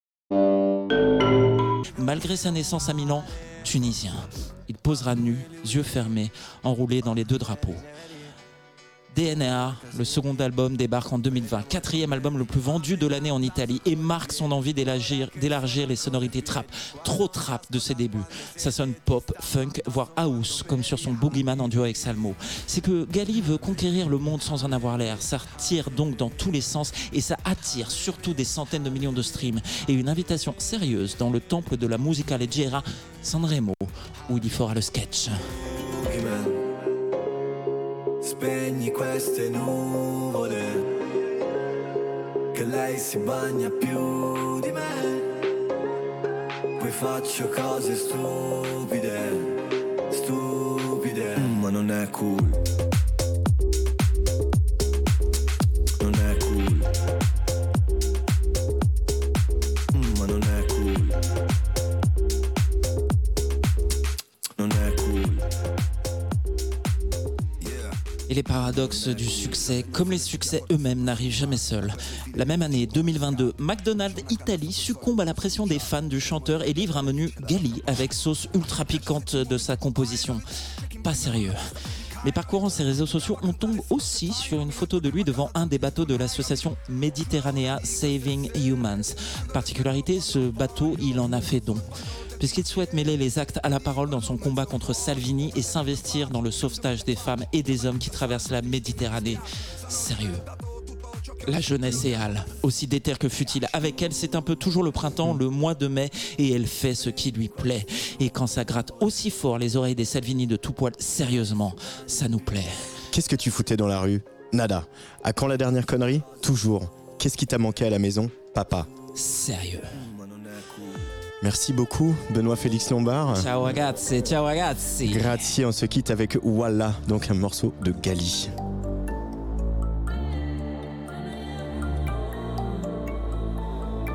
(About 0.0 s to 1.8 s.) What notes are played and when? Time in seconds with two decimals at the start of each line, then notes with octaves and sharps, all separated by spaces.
0.31 G2
0.90 G#1 A4
1.20 A#2 C4 G4
1.59 B5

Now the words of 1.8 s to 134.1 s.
malgré sa naissance à Milan, tunisien. Il posera nu, yeux fermés, enroulé dans les deux drapeaux. DNA, le second album, débarque en 2020, quatrième album le plus vendu de l'année en Italie et marque son envie d'élargir, les sonorités trap, trop trap de ses débuts. Ça sonne pop, funk, voire house, comme sur son Boogeyman en duo avec Salmo. C'est que Gali veut conquérir le monde sans en avoir l'air. Ça tire donc dans tous les sens et ça attire surtout des centaines de millions de streams et une invitation sérieuse dans le temple de la musica leggera Sanremo, où il y fera le sketch. Spegni queste nuvole, che lei si bagna più di me. Poi faccio cose stupide, stupide, mm, ma non è cool. Et les paradoxes du succès, comme les succès eux-mêmes, n'arrivent jamais seuls. La même année, 2022, McDonald's Italie succombe à la pression des fans du chanteur et livre un menu Gali avec sauce ultra piquante de sa composition. Pas sérieux. Mais parcourant ses réseaux sociaux, on tombe aussi sur une photo de lui devant un des bateaux de l'association Mediterranea Saving Humans. Particularité, ce bateau, il en a fait don puisqu'il souhaite mêler les actes à la parole dans son combat contre Salvini et s'investir dans le sauvetage des femmes et des hommes qui traversent la Méditerranée. Sérieux. La jeunesse est Al, aussi déter que fut-il. Avec elle, c'est un peu toujours le printemps, le mois de mai, et elle fait ce qui lui plaît. Et quand ça gratte aussi fort les oreilles des Salvini de tout poil, sérieusement, ça nous plaît. Qu'est-ce que tu foutais dans la rue? Nada. À quand la dernière connerie? Toujours. Qu'est-ce qui t'a manqué à la maison? Papa. Sérieux. Merci beaucoup, Benoît Félix Lombard. Ciao ragazzi, ciao ragazzi. Grazie, on se quitte avec Walla, donc un morceau de Gali.